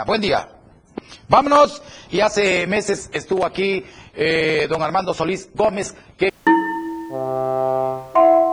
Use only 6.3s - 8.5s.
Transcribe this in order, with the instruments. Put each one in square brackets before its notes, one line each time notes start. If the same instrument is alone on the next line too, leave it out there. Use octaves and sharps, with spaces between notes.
[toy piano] E4
[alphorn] C3
[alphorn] E4 [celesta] E5 F#5 C6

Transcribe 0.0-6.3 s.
Buen día. Vámonos. Y hace meses estuvo aquí eh, don Armando Solís Gómez, que